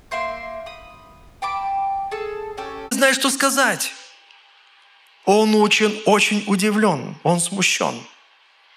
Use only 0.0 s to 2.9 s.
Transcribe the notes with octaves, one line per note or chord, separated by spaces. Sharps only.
A#3 E5 C6 G6
B5 D#6
G5 A5 B5 D6
G#4 A4 A5 E6
C#4 G4 A4